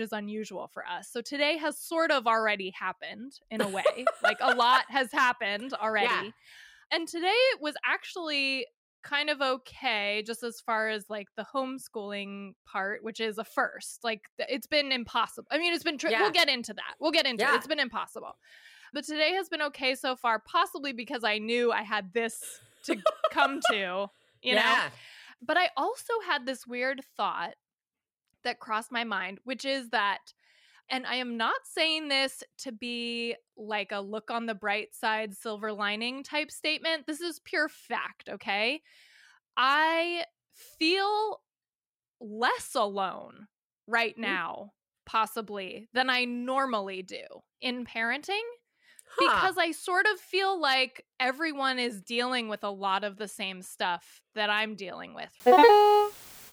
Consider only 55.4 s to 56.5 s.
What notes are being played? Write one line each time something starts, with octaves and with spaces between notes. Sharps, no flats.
B3
F#4
D4
A#4
G#4